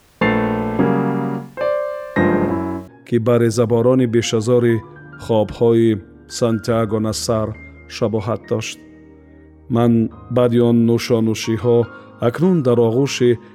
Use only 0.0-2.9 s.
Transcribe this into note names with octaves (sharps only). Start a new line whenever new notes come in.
A#1 A3 B4 A6 C7 F7
C#3 F#3 G3 A#3 G#4
C5 D5
F#1 G2 F3 G#3 C5 A#6
F#2 E4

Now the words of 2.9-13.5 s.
ки ба резаборони бешазори хобҳои сантяго насар шабоҳат дошт. Ман баъди он нӯшонӯшиҳо акнун дар оғӯши